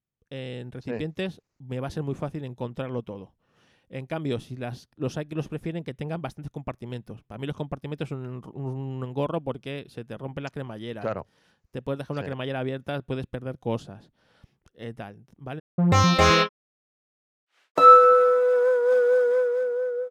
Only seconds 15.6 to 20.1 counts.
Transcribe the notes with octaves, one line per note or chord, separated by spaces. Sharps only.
F3
G2 C4
F3
E2 G#3 C4
E3
B4 E6